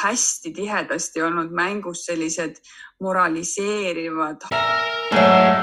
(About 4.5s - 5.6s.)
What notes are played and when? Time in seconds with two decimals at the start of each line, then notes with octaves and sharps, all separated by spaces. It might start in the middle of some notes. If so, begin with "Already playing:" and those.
4.52 A#4 E5 G#5 A#5
5.12 G#2 F#3 A3 G#4 E5 F#5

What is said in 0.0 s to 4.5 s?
hästi tihedasti olnud mängus sellised moraliseerivad,